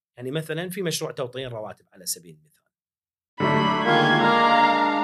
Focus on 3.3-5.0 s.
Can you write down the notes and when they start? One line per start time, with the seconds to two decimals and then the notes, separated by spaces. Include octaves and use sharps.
3.40 D3 F#3 A3 D5 B5
3.85 D#3 G#3 A#3 F4 G#6
4.21 G#3 A#3 D4 F5 A#5 F6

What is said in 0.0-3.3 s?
يعني مثلا في مشروع توطين رواتب على سبيل المثال.